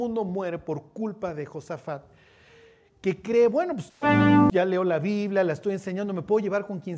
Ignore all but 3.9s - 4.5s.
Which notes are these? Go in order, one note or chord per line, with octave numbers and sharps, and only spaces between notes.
A1 A2 G3 B3 D4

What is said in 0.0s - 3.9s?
mundo muere por culpa de Josafat, que cree, bueno, pues